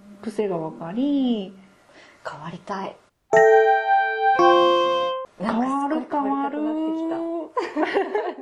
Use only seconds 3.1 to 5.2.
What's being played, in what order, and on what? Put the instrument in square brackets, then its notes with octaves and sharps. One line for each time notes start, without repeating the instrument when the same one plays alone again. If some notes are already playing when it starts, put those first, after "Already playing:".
[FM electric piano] A4 [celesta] E5 A#6 [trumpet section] G5
[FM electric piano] F4 [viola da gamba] C5 [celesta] C#6